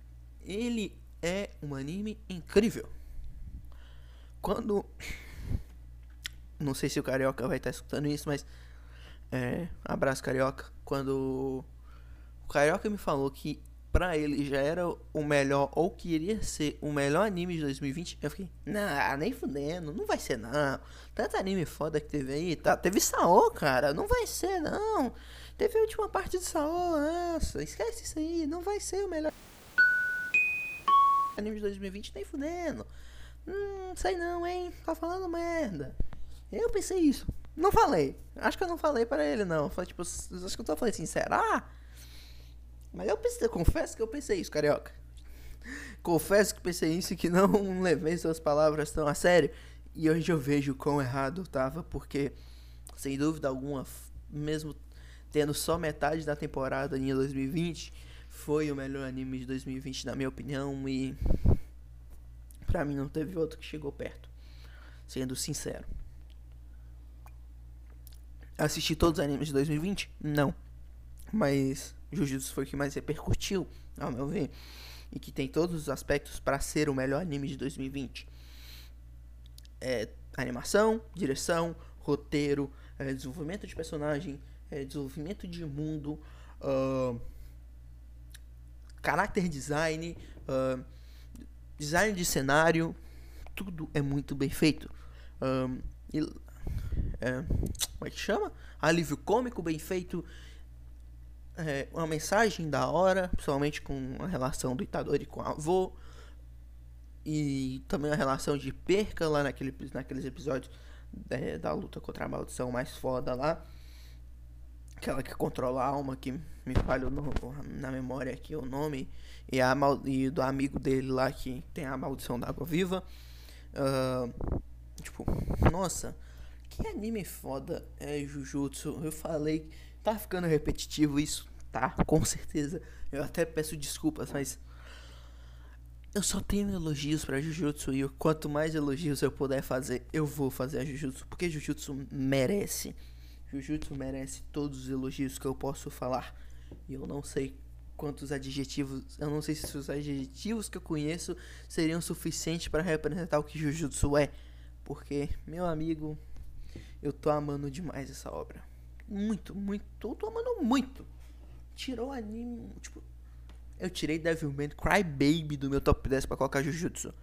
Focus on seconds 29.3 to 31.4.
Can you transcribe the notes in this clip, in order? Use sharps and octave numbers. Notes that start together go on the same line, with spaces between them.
F#6
D#7
C#6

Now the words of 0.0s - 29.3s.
Ele é um anime incrível. Quando. Não sei se o Carioca vai estar escutando isso, mas. É, abraço, Carioca. Quando o Carioca me falou que pra ele já era o melhor, ou queria ser o melhor anime de 2020, eu fiquei, nah, nem fudendo, não vai ser não. Tanto anime foda que teve aí, tá? Teve Saô, cara, não vai ser não. Teve a última parte de Saô, nossa, esquece isso aí, não vai ser o melhor